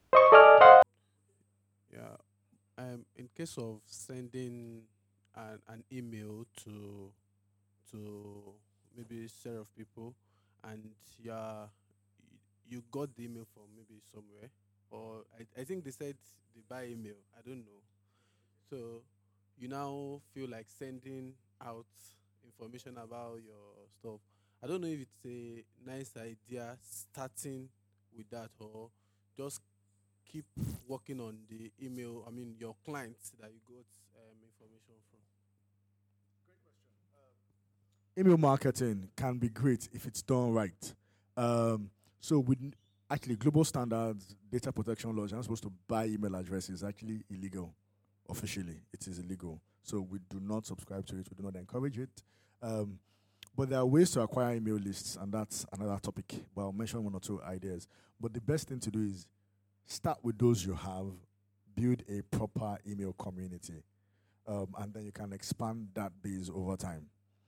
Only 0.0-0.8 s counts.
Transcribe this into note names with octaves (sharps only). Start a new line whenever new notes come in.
C5 D#5 C#6
A4 D5 D#5 G#5 D6 F6
C5 D#5 F5 F#5 C6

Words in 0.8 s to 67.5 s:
Yeah. Um, in case of sending an, an email to to maybe set of people, and yeah, you got the email from maybe somewhere, or I, I think they said they buy email. I don't know. So you now feel like sending out information about your stuff I don't know if it's a nice idea starting with that or just keep working on the email, I mean, your clients that you got um, information from. Great question. Um, email marketing can be great if it's done right. Um, so, with actually global standards, data protection laws, you're not supposed to buy email addresses. Actually, illegal. Officially, it is illegal. So we do not subscribe to it. We do not encourage it. Um, but there are ways to acquire email lists, and that's another topic. But I'll mention one or two ideas. But the best thing to do is start with those you have, build a proper email community, um, and then you can expand that base over time.